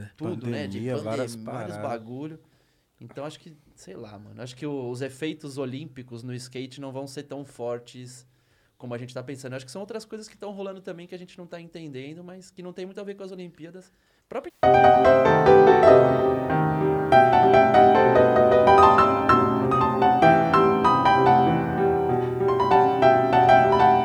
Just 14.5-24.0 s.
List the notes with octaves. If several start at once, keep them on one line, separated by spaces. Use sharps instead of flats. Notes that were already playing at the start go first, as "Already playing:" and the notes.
C3 D#5 F#5
G5
D#5 F#5
C3
C5 E5
D#3 A4 C5
G4 B4
G3
F#4 A4
E5
C3 B4 D#5
C3
D#3
G3
B2 E5 G5
F#5 A5
G3
E5 G5
G3 D#5 F#5
A4 C5
B2
B4 D#5
B2 B4 D#5
B4 D#5
G3 G5 B5
D#6
A5 C6
G3 C6 E6
B2 C6 E6
C3
D#6
A5 C6
C3
F#5 A5
E3 E5 G5
G3 C6 E6
C3 B5 D#6
G5 B5
C3
F#5 A5
E3
G3
B2
G3
C6
B5
G3 F#5 A5
B2 E5 G5
B2 F#5 A5
E5 G5
G3
B5
F#5 A5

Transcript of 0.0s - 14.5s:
né? tudo, né? De Pandemia, várias pandemia, vários bagulho. Então acho que, sei lá, mano. Acho que os efeitos olímpicos no skate não vão ser tão fortes como a gente tá pensando. Acho que são outras coisas que estão rolando também que a gente não tá entendendo, mas que não tem muito a ver com as Olimpíadas. Própria